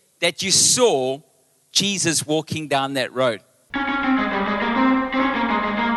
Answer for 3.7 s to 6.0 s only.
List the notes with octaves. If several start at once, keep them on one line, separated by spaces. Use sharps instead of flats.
C#4
C#4
C4
G#3
G3
G#3
A#3
C4
C4
C#4
A#3
G#3
G#3
A#3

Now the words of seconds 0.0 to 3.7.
that you saw Jesus walking down that road